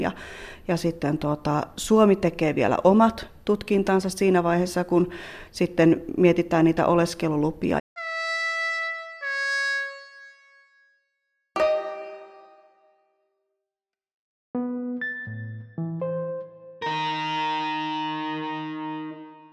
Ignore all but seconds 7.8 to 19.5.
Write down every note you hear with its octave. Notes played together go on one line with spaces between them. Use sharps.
E5
C#5
G4 D#5
B3
A6
A2
E3
C5
D#4 A#4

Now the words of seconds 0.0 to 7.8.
Ja, ja sitten tuota, Suomi tekee vielä omat tutkintansa siinä vaiheessa, kun sitten mietitään niitä oleskelulupia.